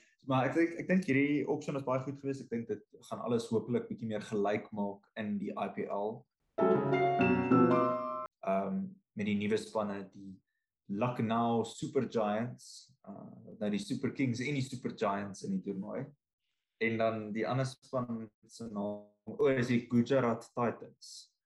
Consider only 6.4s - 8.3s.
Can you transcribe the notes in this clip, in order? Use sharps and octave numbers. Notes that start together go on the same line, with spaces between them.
F#3 G#3 C#4 A4 E5
C#3
F#4 F5 C7
F#2 B2 E7
B2 F3 B3 E6
D#5 C6 D6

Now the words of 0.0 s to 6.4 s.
maar ek dink ek dink hierdie auction is baie goed geweest. Ek dink dit gaan alles hopelik bietjie meer gelyk maak in die IPL.